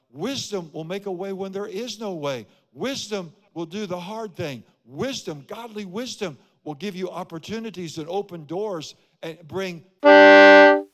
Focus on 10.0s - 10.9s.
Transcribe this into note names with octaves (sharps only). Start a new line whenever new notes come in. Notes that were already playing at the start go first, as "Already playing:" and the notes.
D4 G4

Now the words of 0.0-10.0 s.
Wisdom will make a way when there is no way. Wisdom will do the hard thing. Wisdom, godly wisdom, will give you opportunities and open doors and bring